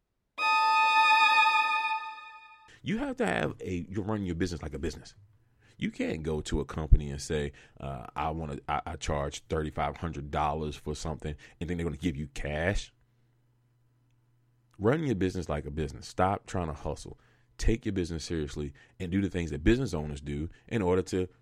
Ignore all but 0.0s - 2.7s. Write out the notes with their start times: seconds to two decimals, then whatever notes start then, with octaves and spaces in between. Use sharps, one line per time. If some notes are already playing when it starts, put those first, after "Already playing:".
0.39 A5 D#6